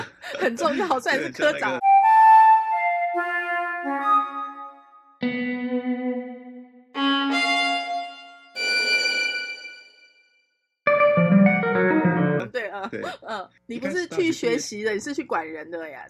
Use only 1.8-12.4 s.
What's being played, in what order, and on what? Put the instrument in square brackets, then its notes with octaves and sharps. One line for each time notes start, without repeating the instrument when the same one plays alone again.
[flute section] G5
A5
F5
F4
C#4
D#6
[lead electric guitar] B3
[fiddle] C#4
F5
[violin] F#6 D7
[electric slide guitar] D5
D5
F3
G3
F#5
A#4
F#3
D#4
F3
D3